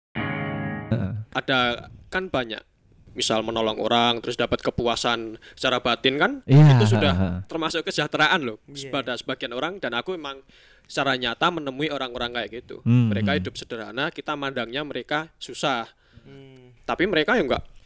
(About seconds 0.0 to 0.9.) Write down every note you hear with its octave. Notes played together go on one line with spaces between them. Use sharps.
D#2 G#2 C#3 G#3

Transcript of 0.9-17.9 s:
heeh. Ada kan banyak misal menolong orang terus dapat kepuasan secara batin kan Iya, itu sudah termasuk kesejahteraan loh Iya. pada sebagian orang dan aku emang secara nyata menemui orang-orang kayak gitu. Hmm, mereka hmm. hidup sederhana, kita mandangnya mereka susah. Tapi mereka ya enggak